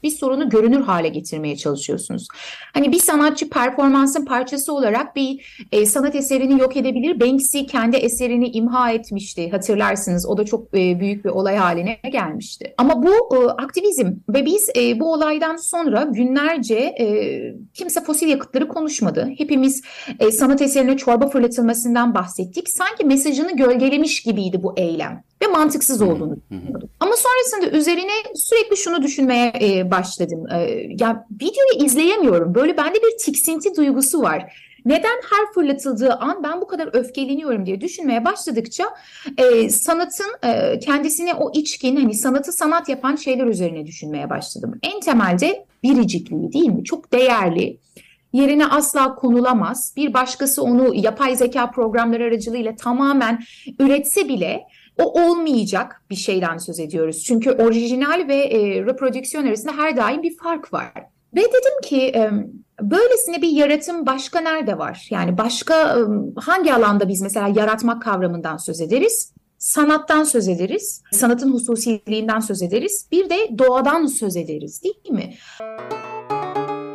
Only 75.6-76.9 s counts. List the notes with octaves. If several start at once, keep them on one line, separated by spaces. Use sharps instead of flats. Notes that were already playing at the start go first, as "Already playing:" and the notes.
Already playing: A3
B2
A4
B2
D3 G#4
F#4
D3 G#4
G#4